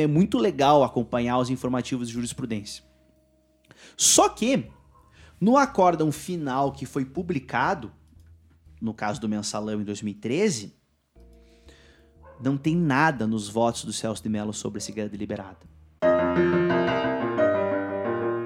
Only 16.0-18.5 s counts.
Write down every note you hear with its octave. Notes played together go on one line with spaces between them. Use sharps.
F2 D#5
F2
F3
F3
C2
C2
C2
A#2
G2 D#5
G3
G2
G3
A#2
A#2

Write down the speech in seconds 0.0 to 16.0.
É muito legal acompanhar os informativos de jurisprudência. Só que, no acórdão final que foi publicado, no caso do mensalão em 2013, não tem nada nos votos do Celso de Mello sobre a cegueira deliberada.